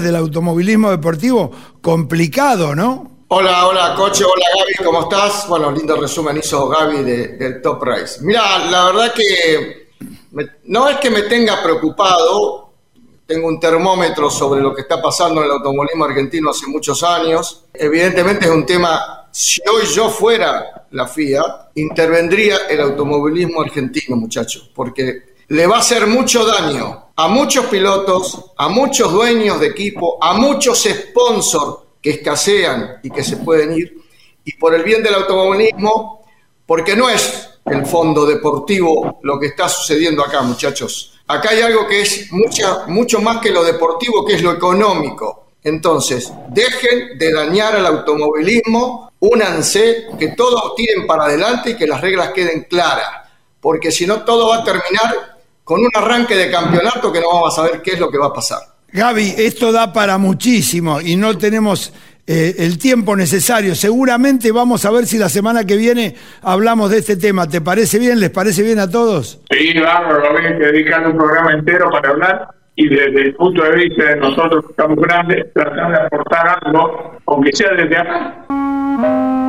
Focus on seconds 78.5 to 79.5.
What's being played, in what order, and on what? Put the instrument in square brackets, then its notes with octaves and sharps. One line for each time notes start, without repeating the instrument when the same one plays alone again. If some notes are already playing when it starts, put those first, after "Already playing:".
Already playing: [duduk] C#4 [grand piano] C#6
[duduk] A#3
[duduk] C4 [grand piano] D#5